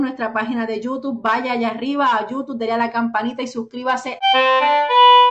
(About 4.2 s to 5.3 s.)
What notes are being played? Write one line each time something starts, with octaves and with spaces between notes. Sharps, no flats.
G5
C4
D4
B4